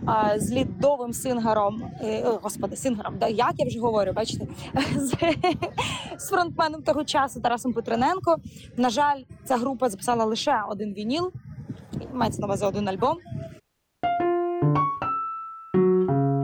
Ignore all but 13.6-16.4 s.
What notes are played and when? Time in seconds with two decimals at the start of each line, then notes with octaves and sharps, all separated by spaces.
14.03 F5
14.20 F4
14.62 D3
14.75 C#6
15.02 E6
15.74 F#3
16.08 C#3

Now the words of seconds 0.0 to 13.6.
з лідовим сингером. Е, господи, сингером, да як я вже говорю, бачите, з, з фронтменом того часу Тарасом Петрененко. На жаль, ця група записала лише один вініл, мається на увазі один альбом.